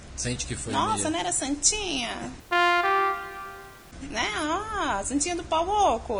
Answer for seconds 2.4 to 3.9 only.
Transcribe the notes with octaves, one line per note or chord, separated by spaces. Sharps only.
F4
G4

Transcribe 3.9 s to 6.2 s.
Né? Ah, Santinha do pau oco.